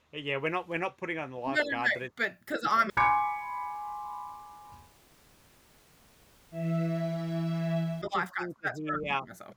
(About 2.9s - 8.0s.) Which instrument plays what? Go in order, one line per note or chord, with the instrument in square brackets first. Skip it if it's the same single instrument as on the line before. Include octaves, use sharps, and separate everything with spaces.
[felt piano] G#5 B5 C6 D6 G#6 C#7
[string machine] E3 E5